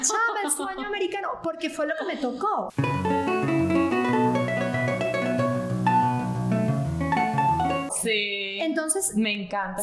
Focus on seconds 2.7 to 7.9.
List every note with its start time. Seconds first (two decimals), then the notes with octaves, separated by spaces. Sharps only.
2.78 C#3
2.84 B4
2.94 F#2
3.05 A4
3.10 C#4
3.27 A3 F#4
3.42 C#3
3.48 E4
3.59 F#2
3.70 E4
3.75 C#4
3.91 B3 F#4
4.05 B4
4.08 B2 A4
4.24 B1
4.35 C#5
4.41 B1
4.48 E5
4.57 B3 C#5
4.73 B2 E5
4.88 B1 C#5
5.01 B1 E5
5.14 C#5
5.22 B3 E5
5.38 B2 C#5
5.55 B1
5.70 B1
5.87 B3 A5
6.02 B2
6.19 B1
6.35 B1
6.52 A3
6.68 C#3
6.85 E2
7.01 C#4
7.12 A5
7.16 A3 F#5
7.33 C#3 A5
7.48 E2
7.60 C#4 F#5
7.70 C#5